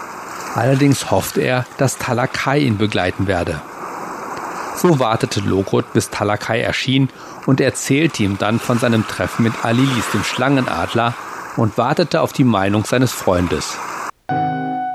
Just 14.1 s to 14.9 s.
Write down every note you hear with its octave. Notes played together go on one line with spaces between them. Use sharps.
C3 D#3 C4 F#5